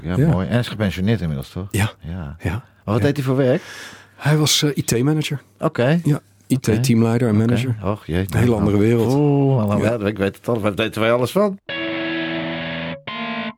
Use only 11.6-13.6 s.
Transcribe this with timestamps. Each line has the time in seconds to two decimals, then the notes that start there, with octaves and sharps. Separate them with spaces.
11.70 E2 E4 C#5
13.08 A3 A#3 C6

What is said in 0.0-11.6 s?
Ja, Ja. mooi. En is gepensioneerd inmiddels, toch? Ja, Ja. ja. Maar wat deed hij voor werk? Hij was eh, IT-manager. Oké. Ja, IT-teamleider en manager. Och, jee. Een hele andere wereld. Oeh, Ja. ik weet het al. Daar weten wij alles van.